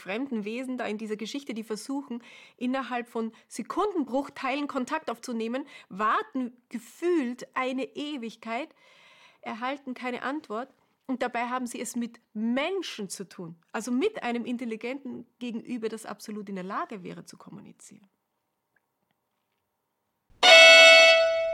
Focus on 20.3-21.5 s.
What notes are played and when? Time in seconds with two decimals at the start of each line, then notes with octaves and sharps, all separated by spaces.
20.42 E5 F#5